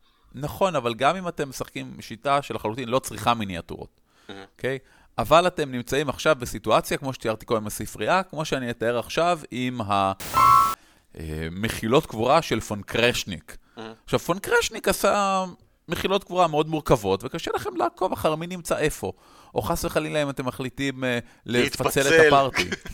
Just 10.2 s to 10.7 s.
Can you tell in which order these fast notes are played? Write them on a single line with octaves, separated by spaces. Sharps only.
E6 C6 C#6